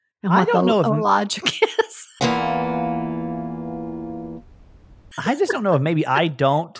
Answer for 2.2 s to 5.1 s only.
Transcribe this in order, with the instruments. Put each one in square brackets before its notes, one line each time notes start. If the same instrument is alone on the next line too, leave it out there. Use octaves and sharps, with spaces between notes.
[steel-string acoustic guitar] E2 C#3 E3 A#3 F4 F#5